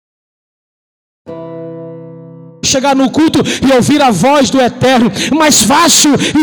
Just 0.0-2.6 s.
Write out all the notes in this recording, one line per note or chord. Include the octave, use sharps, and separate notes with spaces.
C3 E3 E4